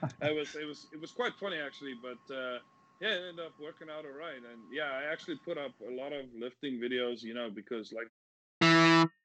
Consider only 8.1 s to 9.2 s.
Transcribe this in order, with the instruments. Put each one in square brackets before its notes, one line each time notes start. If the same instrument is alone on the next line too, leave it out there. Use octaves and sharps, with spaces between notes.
[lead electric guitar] E3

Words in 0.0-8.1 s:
it was, it was, it was quite funny actually, but. Uh, yeah, it ended up working out all right. And yeah, I actually put up a lot of lifting videos, you know, because like